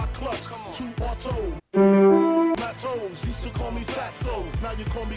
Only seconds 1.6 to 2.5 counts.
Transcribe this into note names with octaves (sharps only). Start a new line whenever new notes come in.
G3
E4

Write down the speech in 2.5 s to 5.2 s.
Matos. Used to call me Fatso. Now you call me